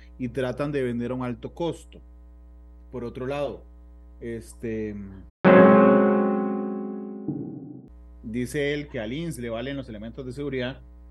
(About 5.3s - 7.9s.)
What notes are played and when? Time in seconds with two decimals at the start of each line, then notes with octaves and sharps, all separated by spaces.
5.45 F#3 G#3 C4 C#4 C5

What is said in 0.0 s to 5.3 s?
y tratan de vender a un alto costo. Por otro lado, este,